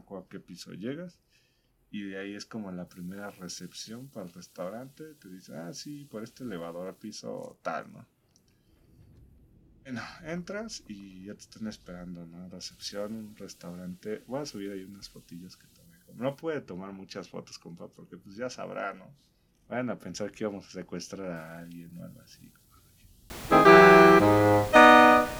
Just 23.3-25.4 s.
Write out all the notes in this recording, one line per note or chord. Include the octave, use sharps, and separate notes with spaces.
D#3 A3 C4 D#4 E4 G#4
E3 F#3 E4 G4
G#2
B3 D#4 D5 D#5